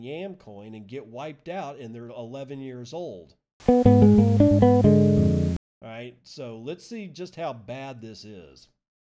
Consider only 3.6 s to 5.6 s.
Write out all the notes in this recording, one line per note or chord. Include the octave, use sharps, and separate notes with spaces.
B3
G#2 B3
G#3
G#2 A#3
D4
G#2
B3
D3 G#3
F2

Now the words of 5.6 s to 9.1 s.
All right, so let's see just how bad this is.